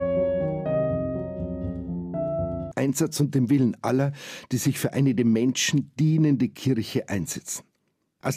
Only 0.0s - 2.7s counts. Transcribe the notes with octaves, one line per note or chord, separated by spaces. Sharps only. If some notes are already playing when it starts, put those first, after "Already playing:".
Already playing: F2 C#5
F#3
D#3
C3 D#5
F2
F#3
F2
F2
F3
D3 E5
F2